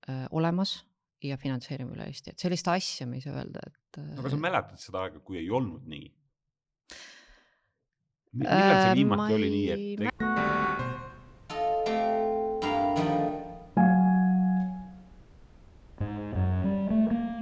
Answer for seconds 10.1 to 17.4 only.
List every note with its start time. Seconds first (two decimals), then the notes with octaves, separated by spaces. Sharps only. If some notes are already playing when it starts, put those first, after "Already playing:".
10.20 A3 B3 F#4 A#6
10.36 G#1 D2 G3
10.79 B2 C5
11.50 F4 A4 D#5
11.86 A3 C4 F4 G4
12.62 G2 E4 F4 G4 A#4 F5
12.96 D3 D#3 F3 G3 A3 D#4
13.77 F#3 F5 G#5
16.00 G#2
16.35 F#2
16.64 G3
16.90 A3
17.11 A#3